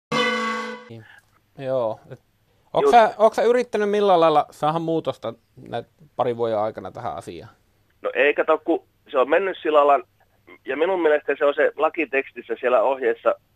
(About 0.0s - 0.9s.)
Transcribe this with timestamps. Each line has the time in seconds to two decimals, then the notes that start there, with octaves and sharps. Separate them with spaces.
0.12 A3 B4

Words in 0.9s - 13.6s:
Niin. Joo. Onko sä, sä yrittänyt millään lailla saada muutosta näitä pari vuoden aikana tähän asiaan? No ei kato, kun se on mennyt sillä lailla, ja minun mielestä se on se lakitekstissä siellä ohjeessa